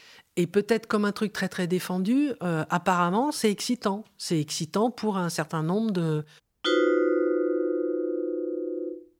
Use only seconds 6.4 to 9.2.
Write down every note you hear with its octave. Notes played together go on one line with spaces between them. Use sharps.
D#4 F4 F#4 B4 C5